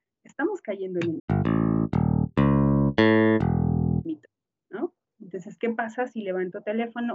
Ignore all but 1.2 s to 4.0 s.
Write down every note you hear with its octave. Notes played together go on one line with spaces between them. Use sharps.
G1
A1
D#1
C#2
A2
E1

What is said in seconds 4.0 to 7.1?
mito, ¿no? Entonces, ¿qué pasa si levanto teléfono?